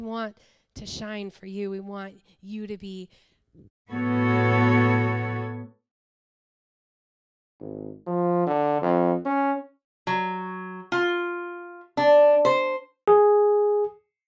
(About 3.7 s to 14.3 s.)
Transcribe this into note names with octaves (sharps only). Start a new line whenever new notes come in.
A2 A3 B3 F#4 A4 C#5
G#1
F3
D3
F2
C#4
F#3
F4
D4
C5
G#4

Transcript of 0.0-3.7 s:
want to shine for you. We want you to be